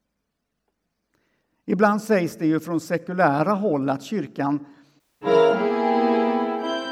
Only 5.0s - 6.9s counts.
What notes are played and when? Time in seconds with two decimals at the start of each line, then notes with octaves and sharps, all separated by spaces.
5.22 C#3 E3 E4 A#4 F5 F6
5.54 A#3 B3 E4 G4 G#4
6.60 C4 E4 G6